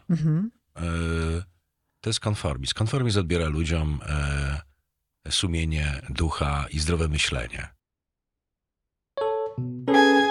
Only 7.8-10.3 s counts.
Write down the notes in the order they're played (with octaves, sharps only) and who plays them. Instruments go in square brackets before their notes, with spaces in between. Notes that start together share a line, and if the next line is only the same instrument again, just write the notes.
[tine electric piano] A4 C#5
B2
[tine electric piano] C#4 A4 B4 [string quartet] G#4 G#5